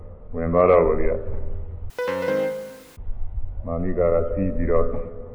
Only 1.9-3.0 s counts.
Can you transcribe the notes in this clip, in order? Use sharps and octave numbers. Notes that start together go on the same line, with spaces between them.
B4
F#2 C5
B4
D#3 G#3 C4 C5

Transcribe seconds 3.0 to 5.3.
မာလိကာကစီးပြီးတော့